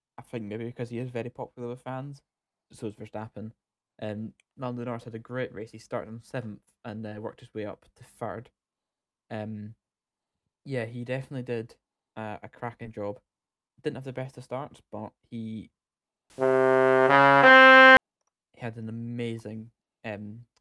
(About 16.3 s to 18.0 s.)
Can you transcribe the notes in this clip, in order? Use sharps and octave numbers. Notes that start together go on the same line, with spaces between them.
C3
C#3
C4